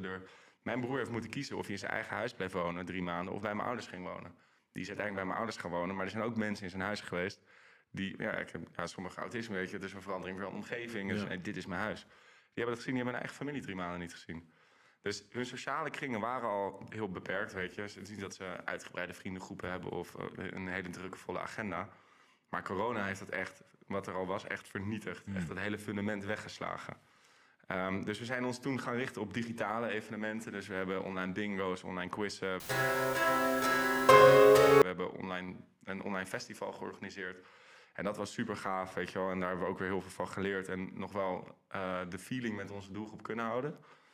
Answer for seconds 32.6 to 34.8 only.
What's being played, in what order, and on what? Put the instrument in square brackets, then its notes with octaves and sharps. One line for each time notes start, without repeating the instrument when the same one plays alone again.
[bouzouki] C3 F#3 C4 E4
C3 F#3 C4 E4
C3 F#3 C4 E4
[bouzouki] C#3 G#3 C#4 F#4 [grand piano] C5
[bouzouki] C#3 G#3 C#4 F#4 [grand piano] A4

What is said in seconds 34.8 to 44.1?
We hebben online, een online festival georganiseerd. En dat was super gaaf, weet je wel. En daar hebben we ook weer heel veel van geleerd. En nog wel uh, de feeling met onze doelgroep kunnen houden.